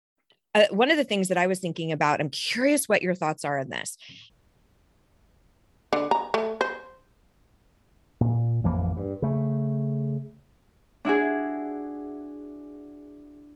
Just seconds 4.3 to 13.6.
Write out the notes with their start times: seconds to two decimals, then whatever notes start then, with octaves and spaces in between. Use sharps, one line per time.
5.93 D3
6.11 A#5
6.34 A3
6.61 C5
8.21 A#2
8.64 A1 F2 E3 A#3
8.97 G2
9.22 C#3 A3
11.05 D4 E4 F#4 G#4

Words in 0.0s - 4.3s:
uh, one of the things that I was thinking about, I'm curious what your thoughts are on this